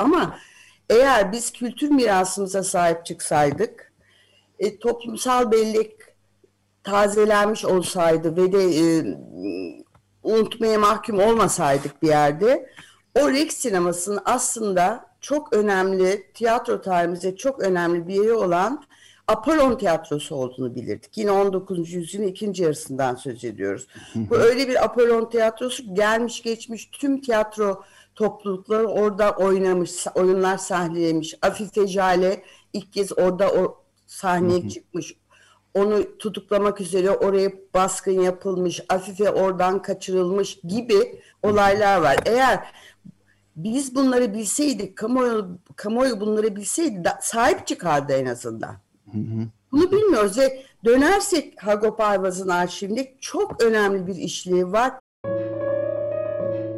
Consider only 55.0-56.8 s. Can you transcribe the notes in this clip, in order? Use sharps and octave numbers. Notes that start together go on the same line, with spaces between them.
A2 F3 C#5
D5
C#5
D5
D#5
D5
D#5
D5
A2 F3 C#5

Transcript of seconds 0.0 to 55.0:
ama eğer biz kültür mirasımıza sahip çıksaydık e, toplumsal bellek tazelenmiş olsaydı ve de e, unutmaya mahkum olmasaydık bir yerde o Rex sinemasının aslında çok önemli tiyatro tarihimizde çok önemli bir yeri olan Apollon tiyatrosu olduğunu bilirdik. Yine 19. yüzyılın ikinci yarısından söz ediyoruz. Bu öyle bir Apollon tiyatrosu gelmiş geçmiş tüm tiyatro toplulukları orada oynamış, oyunlar sahnelemiş. Afife Jale ilk kez orada o sahneye çıkmış. Onu tutuklamak üzere oraya baskın yapılmış, Afife oradan kaçırılmış gibi olaylar var. Eğer biz bunları bilseydik, kamuoyu, kamuoyu bunları bilseydi da, sahip çıkardı en azından. Bunu bilmiyoruz ve Dönersek Hagop Ayvaz'ın arşivinde çok önemli bir işlevi var.